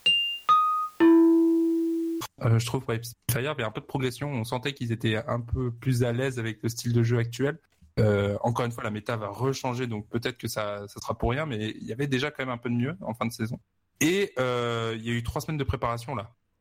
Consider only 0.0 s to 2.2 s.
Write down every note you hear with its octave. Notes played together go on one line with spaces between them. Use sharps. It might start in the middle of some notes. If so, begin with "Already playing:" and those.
F7
D#6
E4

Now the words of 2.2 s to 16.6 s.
Euh, je trouve ouais, Spitfire, il y avait un peu de progression. On sentait qu'ils étaient un peu plus à l'aise avec le style de jeu actuel. Euh, encore une fois, la méta va rechanger, donc peut-être que ça, ça sera pour rien, mais il y avait déjà quand même un peu de mieux en fin de saison. Et il y a eu trois semaines de préparation là.